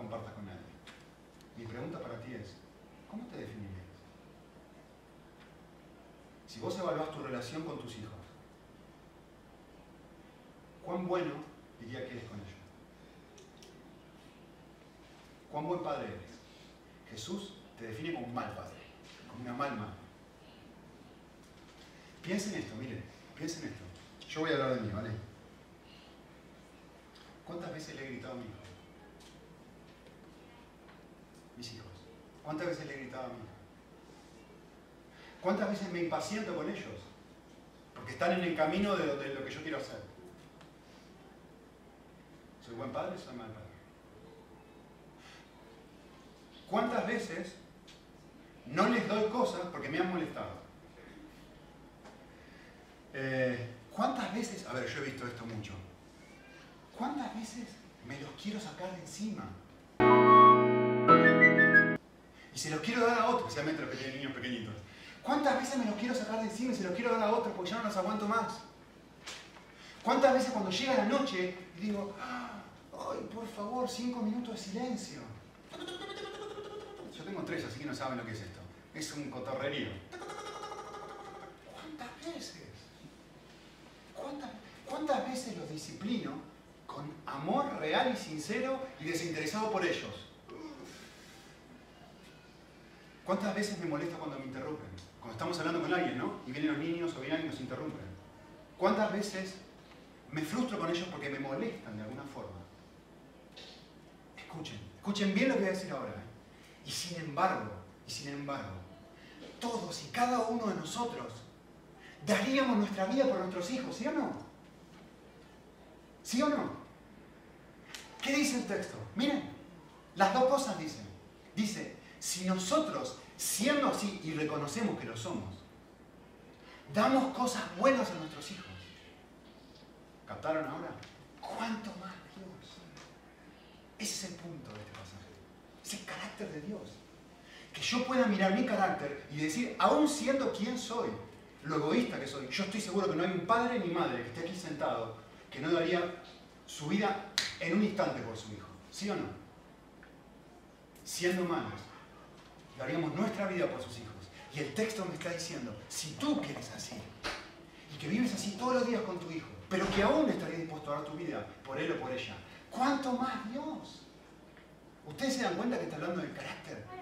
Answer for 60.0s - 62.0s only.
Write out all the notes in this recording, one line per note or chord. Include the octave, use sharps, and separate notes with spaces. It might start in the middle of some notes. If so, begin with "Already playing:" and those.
Already playing: B2 A3 D#4 F#4
B5
C#6
E3 G#3 B3 D#4 E6
A6
B6
A6
G#6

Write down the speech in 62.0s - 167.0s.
Y se los quiero dar a otros, especialmente los que tienen niños pequeñitos. ¿Cuántas veces me los quiero sacar de encima y se los quiero dar a otros porque ya no los aguanto más? ¿Cuántas veces cuando llega la noche digo, ay, por favor, cinco minutos de silencio? Yo tengo tres, así que no saben lo que es esto. Es un cotorrerío. ¿Cuántas veces? ¿Cuántas, ¿Cuántas veces los disciplino con amor real y sincero y desinteresado por ellos? ¿Cuántas veces me molesta cuando me interrumpen? Cuando estamos hablando con alguien, ¿no? Y vienen los niños o vienen y nos interrumpen. ¿Cuántas veces me frustro con ellos porque me molestan de alguna forma? Escuchen, escuchen bien lo que voy a decir ahora. ¿eh? Y sin embargo, y sin embargo, todos y cada uno de nosotros daríamos nuestra vida por nuestros hijos, ¿sí o no? ¿Sí o no? ¿Qué dice el texto? Miren, las dos cosas dicen. Dice, si nosotros, siendo así y reconocemos que lo somos, damos cosas buenas a nuestros hijos, ¿captaron ahora? ¿Cuánto más Dios? Ese es el punto de este pasaje. Es el carácter de Dios. Que yo pueda mirar mi carácter y decir, aún siendo quien soy, lo egoísta que soy, yo estoy seguro que no hay un padre ni madre que esté aquí sentado que no daría su vida en un instante por su hijo. ¿Sí o no? Siendo humanos, daríamos nuestra vida por sus hijos. Y el texto me está diciendo, si tú quieres así, y que vives así todos los días con tu hijo, pero que aún estarías dispuesto a dar tu vida por él o por ella, ¿cuánto más Dios? ¿Ustedes se dan cuenta que está hablando del carácter?